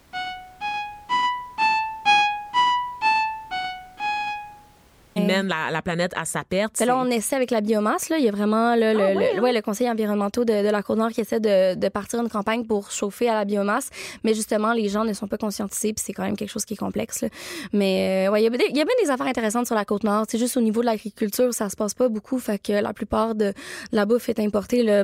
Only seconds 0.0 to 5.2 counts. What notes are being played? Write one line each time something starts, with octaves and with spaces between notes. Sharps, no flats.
F#5
G#5
B5
A5
G#5
B5
A5
F#5
G#5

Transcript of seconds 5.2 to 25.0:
qui mène la, la planète à sa perte. Ben là, on essaie avec la biomasse. Là. Il y a vraiment là, le, Ah ouais, le, hein? ouais, le conseil environnemental de, de la Côte-Nord qui essaie de, de partir une campagne pour chauffer à la biomasse. Mais justement, les gens ne sont pas conscientisés, puis c'est quand même quelque chose qui est complexe. Là. Mais euh, ouais, il y, a, y bien des affaires intéressantes sur la Côte-Nord. C'est juste au niveau de l'agriculture, ça se passe pas beaucoup. Fait que la plupart de la bouffe est importée. Là.